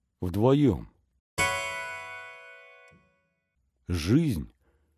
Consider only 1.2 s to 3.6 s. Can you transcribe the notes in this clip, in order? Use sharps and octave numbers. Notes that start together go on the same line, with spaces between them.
B4 C#5 E5 F#5 C6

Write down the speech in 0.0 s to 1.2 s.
вдвоем.